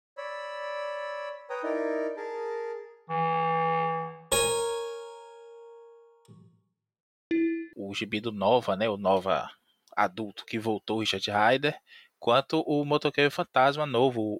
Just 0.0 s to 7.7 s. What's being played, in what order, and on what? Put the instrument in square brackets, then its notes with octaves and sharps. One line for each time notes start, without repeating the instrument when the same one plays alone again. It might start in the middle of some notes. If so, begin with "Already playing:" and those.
[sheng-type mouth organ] C#5 D5 B5 E6
B4 C#5 G5 A#5 D#6
D#4 E4 A#4 D5
G#4 A#4 A5
[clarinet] E3
[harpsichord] A#4 C#5 G#5
[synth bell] E4